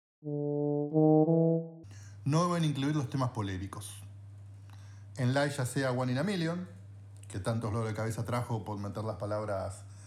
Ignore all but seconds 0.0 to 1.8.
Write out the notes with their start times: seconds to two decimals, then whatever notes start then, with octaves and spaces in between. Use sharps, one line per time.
0.25 D3
0.93 D#3
1.26 E3